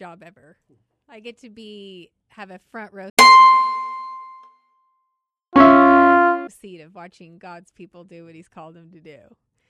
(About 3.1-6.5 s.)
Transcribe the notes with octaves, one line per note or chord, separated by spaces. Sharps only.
C6
C#4 F4 E5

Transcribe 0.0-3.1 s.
job ever. I get to be have a front row